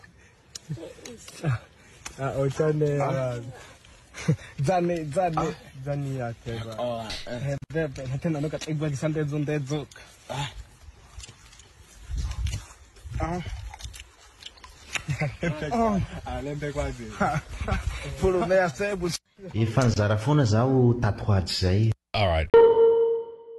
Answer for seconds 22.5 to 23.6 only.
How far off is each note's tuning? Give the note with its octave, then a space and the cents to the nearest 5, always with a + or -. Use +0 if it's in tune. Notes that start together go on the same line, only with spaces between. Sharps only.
A#4 -30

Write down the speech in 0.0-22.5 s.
Ah. Oh. zay All right.